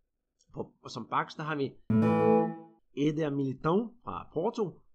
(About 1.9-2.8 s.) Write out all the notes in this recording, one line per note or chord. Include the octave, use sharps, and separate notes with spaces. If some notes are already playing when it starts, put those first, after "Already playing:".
Already playing: A2
E3
A3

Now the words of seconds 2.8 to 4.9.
Eder Militão fra Porto,